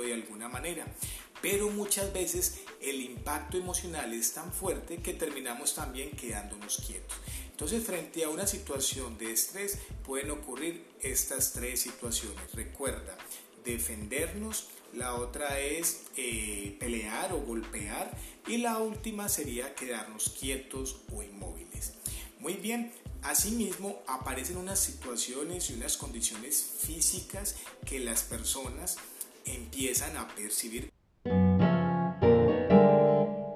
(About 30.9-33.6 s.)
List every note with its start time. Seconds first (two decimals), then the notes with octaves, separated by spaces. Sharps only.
31.25 F#2 B3
31.59 C#3 F3 G#3 C#4 E5
32.22 F2 A#2 D3 F3 D4 A#4
32.48 B3 D#4 C#5
32.70 D3 G3 G#3 A#4 D5 E5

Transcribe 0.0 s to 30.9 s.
de alguna manera pero muchas veces el impacto emocional es tan fuerte que terminamos también quedándonos quietos. Entonces, frente a una situación de estrés pueden ocurrir estas tres situaciones. Recuerda, defendernos, la otra es eh, pelear o golpear y la última sería quedarnos quietos o inmóviles. Muy bien, asimismo aparecen unas situaciones y unas condiciones físicas que las personas empiezan a percibir